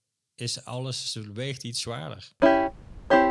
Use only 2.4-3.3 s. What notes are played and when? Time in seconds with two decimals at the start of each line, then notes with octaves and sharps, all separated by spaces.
2.42 C#4 E4 G4
3.10 C4 E4 G4 C#5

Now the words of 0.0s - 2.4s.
is alles, weegt iets zwaarder.